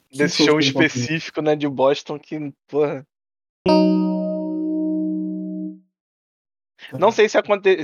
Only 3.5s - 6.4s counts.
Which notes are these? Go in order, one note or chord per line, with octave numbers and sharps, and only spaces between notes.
F#3 D#4